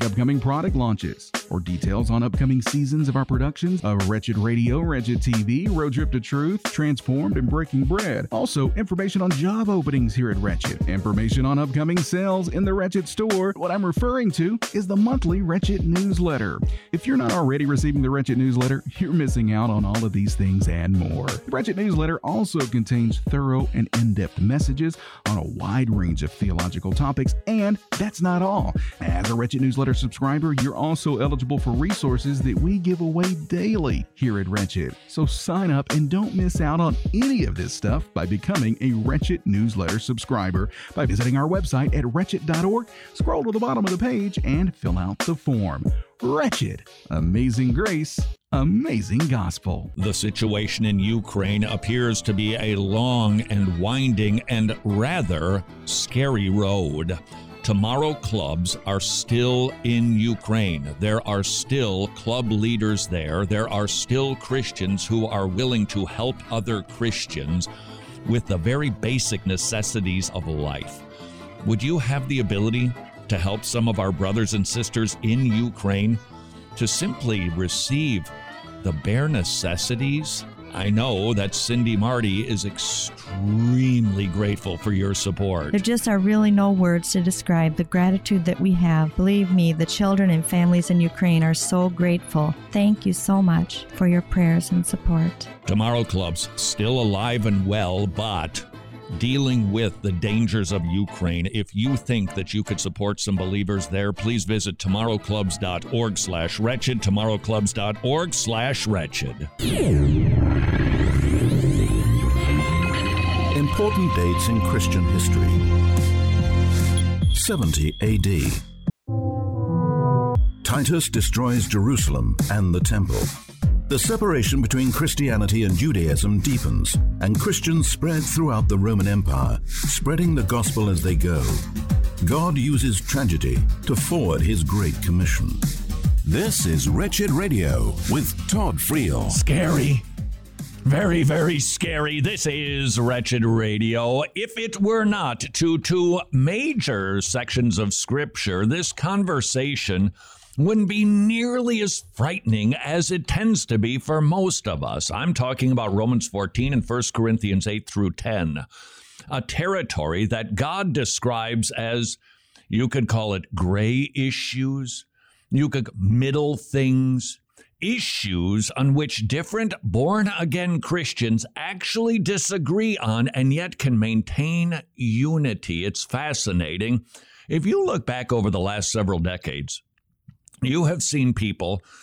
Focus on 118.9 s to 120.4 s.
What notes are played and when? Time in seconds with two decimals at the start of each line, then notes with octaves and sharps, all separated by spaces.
119.08 A2 C4
119.23 G2
119.38 G2
119.53 A2 B3
119.68 E3
119.83 D3
119.98 C3
120.13 B2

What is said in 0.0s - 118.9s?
upcoming product launches, or details on upcoming seasons of our productions of Wretched Radio, Wretched TV, Road Trip to Truth, Transformed, and Breaking Bread. Also, information on job openings here at Wretched, information on upcoming sales in the Wretched store. What I'm referring to is the monthly Wretched newsletter. If you're not already receiving the Wretched newsletter, you're missing out on all all of these things and more. The Wretched newsletter also contains thorough and in depth messages on a wide range of theological topics, and that's not all. As a Wretched newsletter subscriber, you're also eligible for resources that we give away daily here at Wretched. So sign up and don't miss out on any of this stuff by becoming a Wretched newsletter subscriber by visiting our website at wretched.org, scroll to the bottom of the page, and fill out the form. Wretched, amazing grace, amazing gospel. The situation in Ukraine appears to be a long and winding and rather scary road. Tomorrow clubs are still in Ukraine. There are still club leaders there. There are still Christians who are willing to help other Christians with the very basic necessities of life. Would you have the ability to help some of our brothers and sisters in Ukraine to simply receive the bare necessities. I know that Cindy Marty is extremely grateful for your support. There just are really no words to describe the gratitude that we have. Believe me, the children and families in Ukraine are so grateful. Thank you so much for your prayers and support. Tomorrow Club's still alive and well, but dealing with the dangers of Ukraine. If you think that you could support some believers there, please visit tomorrowclubs.org slash wretched, tomorrowclubs.org slash wretched. Important dates in Christian history. 70 AD.